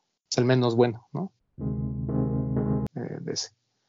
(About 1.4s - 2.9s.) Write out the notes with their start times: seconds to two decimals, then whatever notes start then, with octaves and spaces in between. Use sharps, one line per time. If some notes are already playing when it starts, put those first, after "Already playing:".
1.58 D2 C3 D#3 G#3
2.07 D2 C3 D#3 G#3
2.56 D2 C3 D#3 G#3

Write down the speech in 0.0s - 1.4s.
es el menos bueno, ¿no?